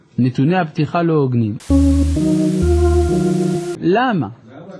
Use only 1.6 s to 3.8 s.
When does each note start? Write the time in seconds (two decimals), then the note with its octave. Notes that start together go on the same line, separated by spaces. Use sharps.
1.69 D#2 C#4
2.16 D#3 F#3 D#4
2.62 D#2 F4
3.09 D#3 F#3